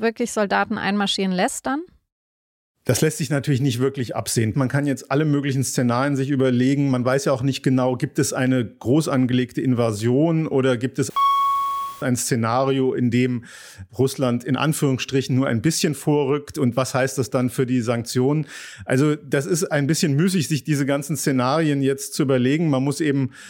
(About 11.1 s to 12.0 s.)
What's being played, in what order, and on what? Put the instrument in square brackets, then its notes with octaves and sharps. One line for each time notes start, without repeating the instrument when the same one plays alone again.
[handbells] C#6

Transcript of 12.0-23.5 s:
ein Szenario, in dem Russland in Anführungsstrichen nur ein bisschen vorrückt und was heißt das dann für die Sanktionen? Also das ist ein bisschen müßig, sich diese ganzen Szenarien jetzt zu überlegen. Man muss eben